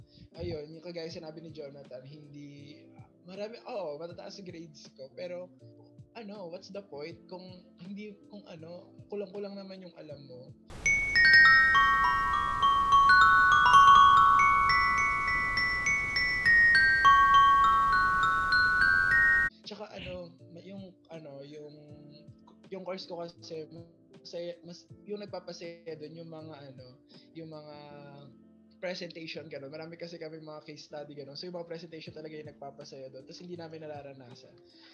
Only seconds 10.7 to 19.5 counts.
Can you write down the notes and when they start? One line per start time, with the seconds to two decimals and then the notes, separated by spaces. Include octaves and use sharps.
10.86 C#7
11.16 A#6
11.25 G6
11.33 A#6
11.45 E6
11.75 C#6
12.04 B5
12.33 D6
12.63 C#6
12.92 C#6
13.09 F#6
13.21 E6
13.52 D6
13.66 B5
13.73 C#6
13.87 C#6
13.95 D6
14.17 E6
14.39 C#7
14.69 B6
14.98 C#7
15.28 B6
15.57 B6
15.86 C#7
16.16 B6
16.46 A#6
16.75 G6
17.05 C#6
17.34 C#6
17.64 E6
17.93 F#6
18.23 E6
18.52 F#6
18.81 G6
19.11 A#6